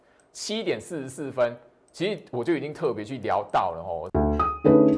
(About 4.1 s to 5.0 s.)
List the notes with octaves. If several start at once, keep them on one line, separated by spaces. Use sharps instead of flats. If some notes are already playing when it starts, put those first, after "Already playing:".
D2
D#6
D3 A3 C#4 D#4 G#4 B4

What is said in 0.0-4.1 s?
七点四十四分，其实我就已经特别去聊到了哈。